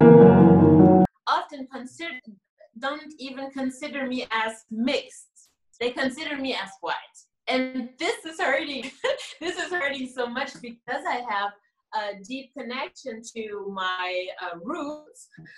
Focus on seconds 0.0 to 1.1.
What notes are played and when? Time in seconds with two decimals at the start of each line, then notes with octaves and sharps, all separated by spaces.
0.01 E3 A#3
0.21 F#2
0.40 E3
0.59 D#3
0.79 F#3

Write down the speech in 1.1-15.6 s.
often consider don't even consider me as mixed. They consider me as white, and this is hurting. this is hurting so much because I have a deep connection to my uh, roots.